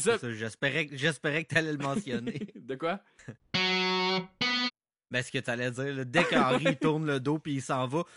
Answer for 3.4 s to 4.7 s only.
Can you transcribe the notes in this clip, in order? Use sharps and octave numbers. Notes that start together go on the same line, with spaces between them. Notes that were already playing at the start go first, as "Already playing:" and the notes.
F#3
B3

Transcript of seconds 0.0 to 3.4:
c'est ça. J'espérais, que- j'espérais que t'allais le mentionner. De quoi?